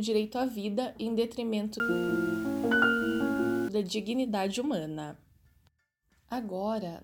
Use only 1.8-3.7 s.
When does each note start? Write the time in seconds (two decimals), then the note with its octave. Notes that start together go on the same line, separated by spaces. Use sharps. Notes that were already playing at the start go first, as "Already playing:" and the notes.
Already playing: A#3 F6
1.88 F3
2.08 A2
2.26 A2
2.44 C#4
2.63 A#3
2.71 F#6
2.82 A#3 F6
3.01 A2
3.20 C#4
3.39 A#2